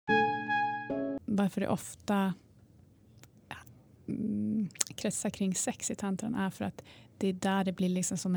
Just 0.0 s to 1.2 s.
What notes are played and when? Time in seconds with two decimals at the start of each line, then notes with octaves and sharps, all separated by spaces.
0.08 B2 A3 D4 A4 G#5
0.49 G#5
0.90 C#4 G#4 C#5 E5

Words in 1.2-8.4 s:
varför det ofta mm, kretsar kring sex i tantran är för att det är där det blir liksom som